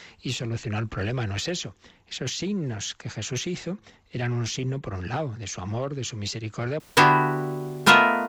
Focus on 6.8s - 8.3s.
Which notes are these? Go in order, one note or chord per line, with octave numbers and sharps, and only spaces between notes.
D3 B3 D4 E4 F#4 G4
A3 B3 F4 A#4 D#5 E5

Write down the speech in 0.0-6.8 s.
y soluciona el problema, no es eso. Esos signos que Jesús hizo eran un signo, por un lado, de su amor, de su misericordia,